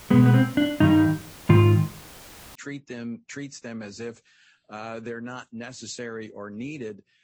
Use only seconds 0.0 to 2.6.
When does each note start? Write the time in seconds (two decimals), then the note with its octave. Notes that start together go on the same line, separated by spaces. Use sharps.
0.10 B2 G#3 B3
0.26 B3
0.34 C4
0.57 D4
0.80 G2 D#3 G3 D#4
1.49 G#2 D#3 F4